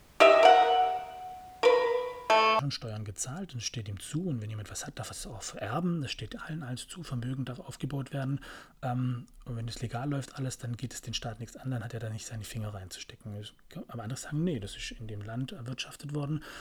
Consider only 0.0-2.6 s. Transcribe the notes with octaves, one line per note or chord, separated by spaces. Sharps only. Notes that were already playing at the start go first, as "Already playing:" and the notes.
G4 D#5 E5
A#4 F#5
A#4 B4
A3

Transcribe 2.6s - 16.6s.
schon Steuern gezahlt und es steht ihm zu. Und wenn jemand was hat, darf es auch vererben. Es steht allen alles zu, Vermögen darf aufgebaut werden. Ähm, und wenn es legal läuft alles, dann geht es den Staat nichts an, dann hat er da nicht seine Finger reinzustecken. Aber andere sagen, nee, das ist in dem Land erwirtschaftet worden.